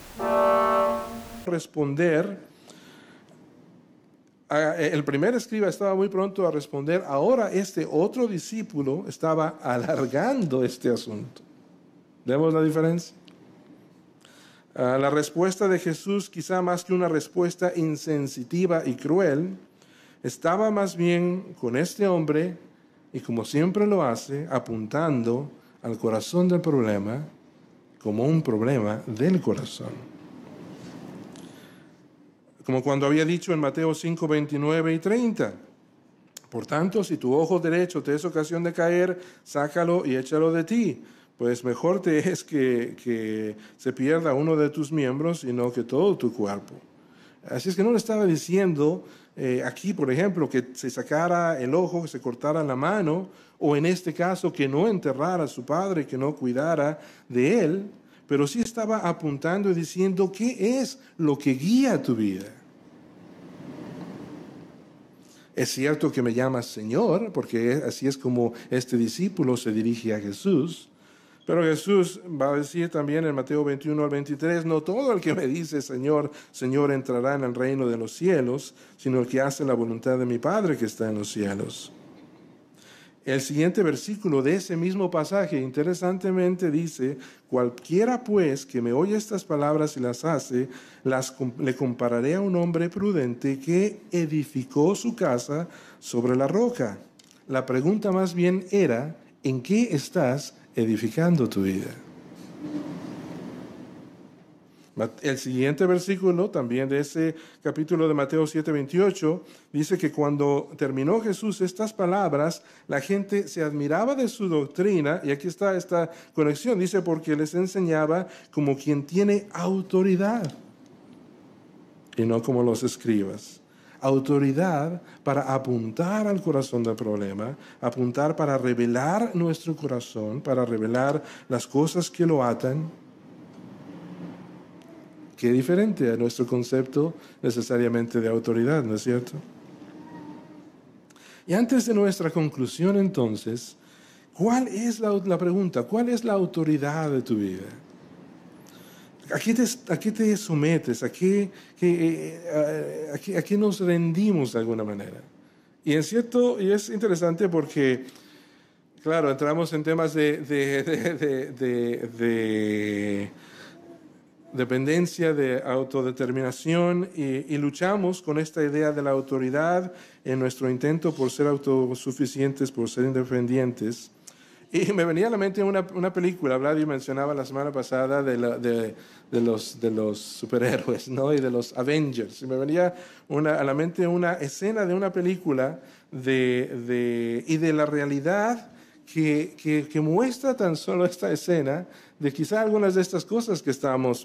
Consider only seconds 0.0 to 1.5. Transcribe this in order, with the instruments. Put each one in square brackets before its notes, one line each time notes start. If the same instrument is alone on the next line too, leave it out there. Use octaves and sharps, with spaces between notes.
[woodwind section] A#2 G3 A3 [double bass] A#3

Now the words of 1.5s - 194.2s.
responder, el primer escriba estaba muy pronto a responder, ahora este otro discípulo estaba alargando este asunto. ¿Vemos la diferencia? Ah, la respuesta de Jesús, quizá más que una respuesta insensitiva y cruel, estaba más bien con este hombre y como siempre lo hace, apuntando al corazón del problema como un problema del corazón como cuando había dicho en Mateo 5, 29 y 30. Por tanto, si tu ojo derecho te es ocasión de caer, sácalo y échalo de ti, pues mejor te es que, se pierda uno de tus miembros y no que todo tu cuerpo. Así es que no le estaba diciendo eh, aquí, por ejemplo, que se sacara el ojo, que se cortara la mano, o en este caso que no enterrara a su padre, que no cuidara de él, pero sí estaba apuntando y diciendo qué es lo que guía tu vida. Es cierto que me llamas Señor, porque así es como este discípulo se dirige a Jesús. Pero Jesús va a decir también en Mateo 21 al 23, no todo el que me dice Señor, Señor entrará en el reino de los cielos, sino el que hace la voluntad de mi Padre que está en los cielos. El siguiente versículo de ese mismo pasaje interesantemente dice, cualquiera pues que me oye estas palabras y las hace, las, le compararé a un hombre prudente que edificó su casa sobre la roca. La pregunta más bien era, ¿en qué estás edificando tu vida? El siguiente versículo, también de ese capítulo de Mateo 7:28, dice que cuando terminó Jesús estas palabras, la gente se admiraba de su doctrina, y aquí está esta conexión, dice, porque les enseñaba como quien tiene autoridad, y no como los escribas. Autoridad para apuntar al corazón del problema, apuntar para revelar nuestro corazón, para revelar las cosas que lo atan Qué diferente a nuestro concepto necesariamente de autoridad, ¿no es cierto? Y antes de nuestra conclusión entonces, ¿cuál es la, pregunta? ¿Cuál es la autoridad de tu vida? ¿A qué te, te sometes? ¿A qué, eh, a, qué, nos rendimos de alguna manera? Y en cierto, y es interesante porque, claro, entramos en temas de dependencia, de autodeterminación y, luchamos con esta idea de la autoridad en nuestro intento por ser autosuficientes, por ser independientes. Y me venía a la mente una, una película, Vladi mencionaba la semana pasada de, de, de, los, de los superhéroes ¿no? y de los Avengers. Y me venía una, a la mente una escena de una película de, y de la realidad que, que, muestra tan solo esta escena de quizá algunas de estas cosas que estamos